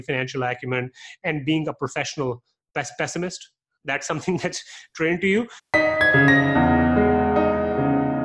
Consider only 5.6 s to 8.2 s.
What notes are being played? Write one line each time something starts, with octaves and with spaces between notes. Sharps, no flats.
D#4 B6
G#6
C#3
A#6
E2
G#3
D#4
C#3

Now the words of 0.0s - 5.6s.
the financial acumen, and being a professional pessimist. That's something that's trained to you.